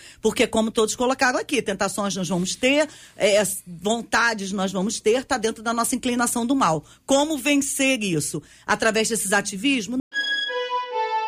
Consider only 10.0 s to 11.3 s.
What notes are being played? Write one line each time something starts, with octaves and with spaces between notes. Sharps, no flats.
G#6
B4
A4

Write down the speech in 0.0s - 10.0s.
Porque, como todos colocaram aqui, tentações nós vamos ter, é, vontades nós vamos ter, está dentro da nossa inclinação do mal. Como vencer isso? Através desses ativismos?